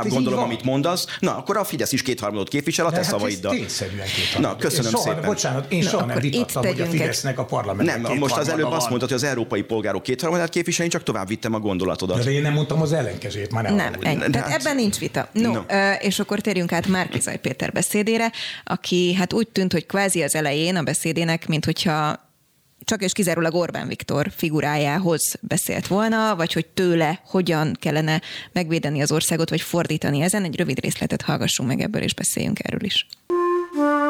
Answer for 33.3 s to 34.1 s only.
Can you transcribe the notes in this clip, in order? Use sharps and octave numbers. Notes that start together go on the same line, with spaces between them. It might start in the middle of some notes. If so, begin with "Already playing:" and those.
Already playing: F4
D4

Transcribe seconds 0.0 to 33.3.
hát gondolom, amit mondasz, na akkor a Fidesz is kétharmadot képvisel a te hát szavaiddal tényszerűen Na, köszönöm soha, szépen. Bocsánat, én Na, soha nem vitattam, hogy a Fidesznek a parlament. Nem, most az előbb van. azt mondtad, hogy az európai polgárok kétharmadát képviselni, csak tovább vittem a gondolatodat. De én nem mondtam az ellenkezőjét, már nem. Nem, ennyi. Tehát hát... ebben nincs vita. No, no. és akkor térjünk át Márkizaj Péter beszédére, aki hát úgy tűnt, hogy kvázi az elején a beszédének, mint hogyha csak és kizárólag Orbán Viktor figurájához beszélt volna, vagy hogy tőle hogyan kellene megvédeni az országot, vagy fordítani ezen. Egy rövid részletet hallgassunk meg ebből, és beszéljünk erről is.